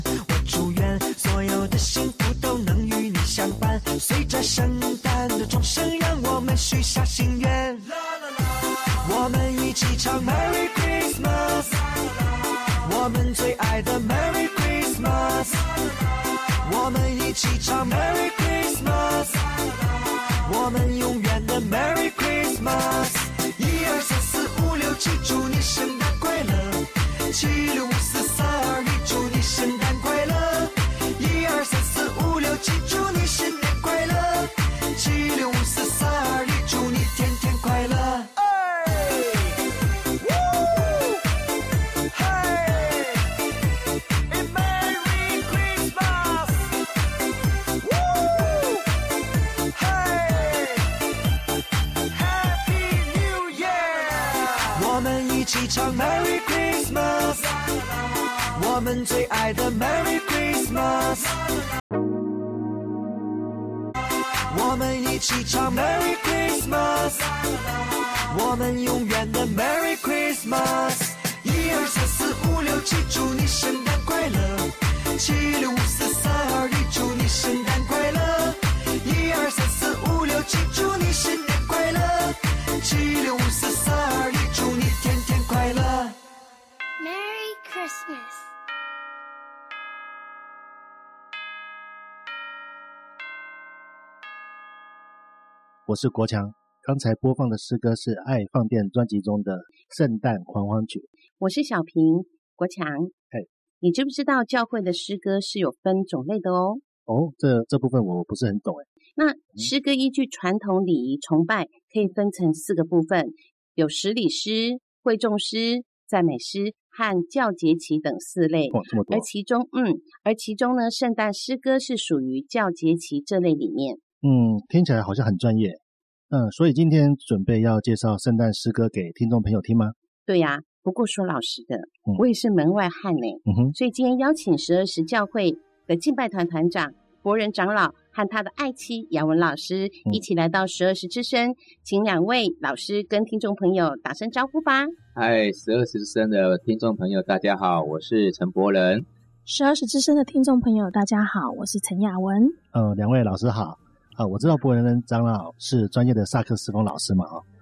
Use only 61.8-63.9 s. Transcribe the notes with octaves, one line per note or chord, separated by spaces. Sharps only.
A2 G#3 A#3 D#4 F#4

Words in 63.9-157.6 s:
我们一起唱 Merry Christmas，我们永远的 Merry Christmas。一二三四五六七，祝你圣诞快乐！七六五四三二一，祝你圣诞快乐！一二三四五六七，祝你新年快乐！七六五四三二一，祝你天天快乐！Merry Christmas. 我是国强。刚才播放的诗歌是《爱放电》专辑中的《圣诞狂欢曲》。我是小平，国强。嘿，你知不知道教会的诗歌是有分种类的哦？哦，这这部分我不是很懂诶。那诗歌依据传统礼仪崇拜，可以分成四个部分，有十礼诗、会众诗、赞美诗和教节期等四类。哦，这么多。而其中，嗯，而其中呢，圣诞诗歌是属于教节期这类里面。嗯，听起来好像很专业。嗯，所以今天准备要介绍圣诞诗歌给听众朋友听吗？对呀、啊，不过说老实的，嗯、我也是门外汉呢。嗯哼，所以今天邀请十二时教会的敬拜团团长博仁长老和他的爱妻雅文老师、嗯、一起来到十二时之声，请两位老师跟听众朋友打声招呼吧。嗨，十二时之声的听众朋友，大家好，我是陈柏仁。十二时之声的听众朋友，大家好，我是陈雅文。嗯，两位老师好。啊，我知道柏仁长老是专业的萨克斯风老师嘛，哈，